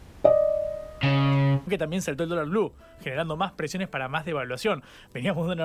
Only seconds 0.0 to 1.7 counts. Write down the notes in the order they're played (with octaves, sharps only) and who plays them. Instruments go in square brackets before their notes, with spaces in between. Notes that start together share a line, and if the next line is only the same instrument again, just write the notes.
[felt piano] D5 D#5
[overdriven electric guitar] C#3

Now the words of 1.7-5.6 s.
que también saltó el dólar blue, generando más presiones para más devaluación. Veníamos de una